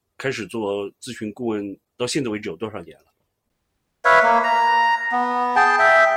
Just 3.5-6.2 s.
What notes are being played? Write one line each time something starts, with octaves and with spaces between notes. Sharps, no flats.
B4 C#5 E5 F5
A#3
A#5
B3
G#4 G5 A5
E5 G5